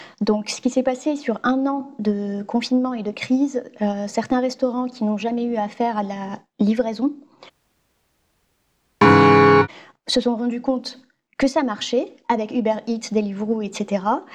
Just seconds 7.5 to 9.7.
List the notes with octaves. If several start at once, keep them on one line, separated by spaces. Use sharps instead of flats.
G#2 C#3 E3 G#4 C#6